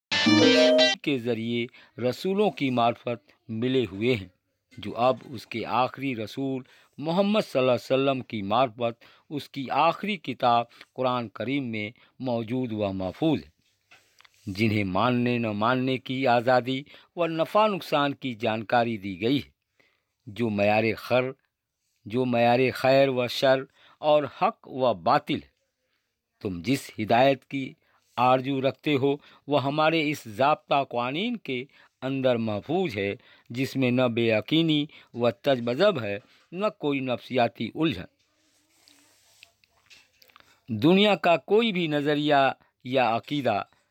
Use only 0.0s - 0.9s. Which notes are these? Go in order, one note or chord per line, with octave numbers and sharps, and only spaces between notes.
F#2 D4
A2 D#4 D5
C4 G4 A#4 B4 D5
D#5
G4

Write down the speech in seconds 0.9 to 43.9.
के ज़रिए रसूलों की मार्फत मिले हुए हैं, जो अब उसके आखिरी रसूल मोहम्मद सल्लल्लाहु अलैहि वसल्लम की मार्फत उसकी आखिरी किताब कुरान करीम में मौजूद व महफूज है। जिन्हें मानने न मानने की आज़ादी व नफ़ा नुकसान की जानकारी दी गई है, जो मैार खर, जो मैार खैर व शर और हक व बातिल तुम जिस हिदायत की आरज़ू रखते हो, वह हमारे इस जबता कानून के अंदर महफूज है, जिसमें न बेयकीनी व तजबजब है, न कोई नफसियाती उलझन। दुनिया का कोई भी नज़रिया या अकीदा